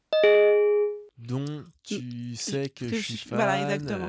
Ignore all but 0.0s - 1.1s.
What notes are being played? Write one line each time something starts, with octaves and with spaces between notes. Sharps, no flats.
D#5
G#4
G#4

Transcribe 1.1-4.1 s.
dont tu sais que, que je suis fan. voilà, exactement.